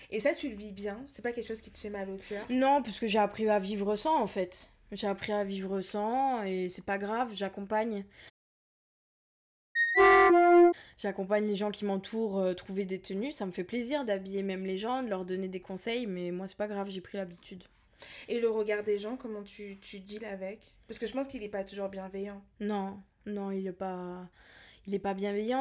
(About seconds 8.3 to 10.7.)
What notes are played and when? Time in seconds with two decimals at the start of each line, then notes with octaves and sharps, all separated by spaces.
9.75 A#6
9.95 F4 G4 F#5 B6
10.29 F4 F5